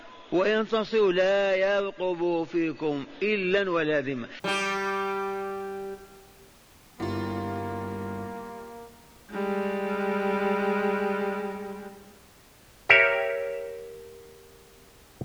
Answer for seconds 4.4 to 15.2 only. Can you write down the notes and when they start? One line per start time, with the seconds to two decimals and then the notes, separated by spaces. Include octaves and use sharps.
4.44 G3 G4
7.00 G1 G3 A#3 E4 F4
9.31 G3 G#3
12.89 G4 A#4 C#5 E5